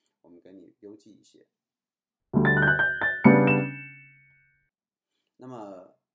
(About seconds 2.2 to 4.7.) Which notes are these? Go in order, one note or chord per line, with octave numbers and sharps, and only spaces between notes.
D2 D3 G3
A6
F#6
G6
F#6
G6
A6
C#3 G3 B3 D4 C#7
E7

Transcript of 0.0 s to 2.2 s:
我们给你邮寄一些。